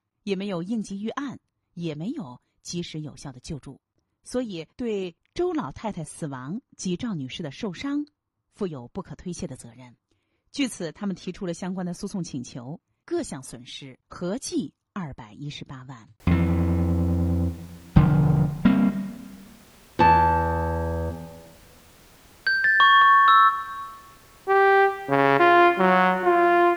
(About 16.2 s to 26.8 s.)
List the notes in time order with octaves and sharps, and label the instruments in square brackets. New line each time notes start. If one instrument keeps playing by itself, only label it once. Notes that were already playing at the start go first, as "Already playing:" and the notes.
[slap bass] F2 E3
E1 D3 F3
G3 A#3 C4
[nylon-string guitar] E2 A5
[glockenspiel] G6
A6
C#6
C#6
E6
[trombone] G4
C#3
F4
F#3
F4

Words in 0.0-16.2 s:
也没有应急预案，也没有及时有效的救助，所以对周老太太死亡及赵女士的受伤负有不可推卸的责任。据此，他们提出了相关的诉讼请求，各项损失合计二百一十八万。